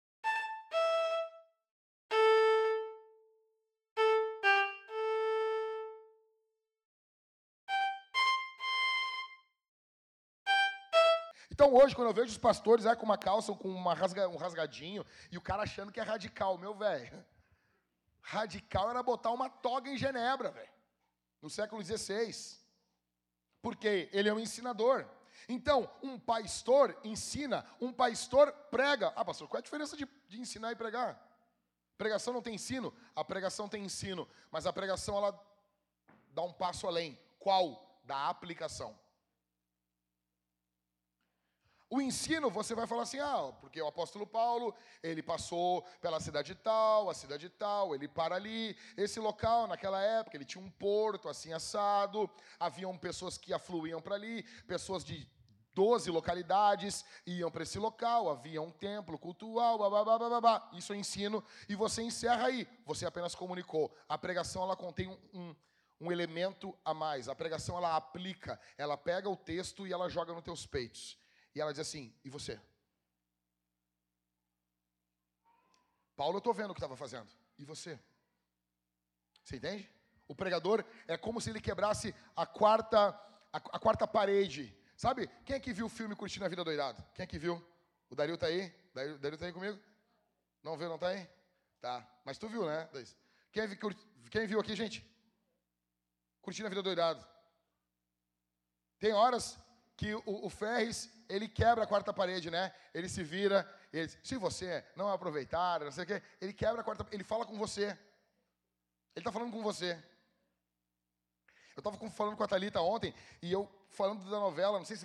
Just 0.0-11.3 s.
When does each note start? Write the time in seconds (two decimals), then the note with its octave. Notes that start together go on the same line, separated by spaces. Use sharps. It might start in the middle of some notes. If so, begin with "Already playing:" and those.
0.25 A5
0.72 E5
2.11 A4
3.97 A4
4.44 G4
4.90 A4
7.69 G5
8.15 C6
8.61 C6
10.47 G5
10.93 E5